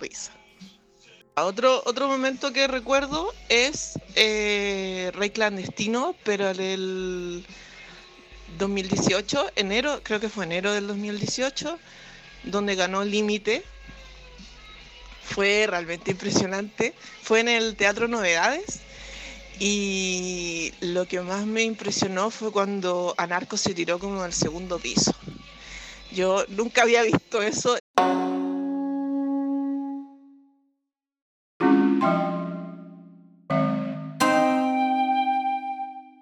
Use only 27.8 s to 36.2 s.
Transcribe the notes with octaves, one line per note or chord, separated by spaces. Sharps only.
F#3 C#4
G#3 C4 C#4 E4 F4 G#4
F3 G3 D#5 E5 G5 C6
D#3 F#3 G#3 C4 E5
C4 D#4 G5 C6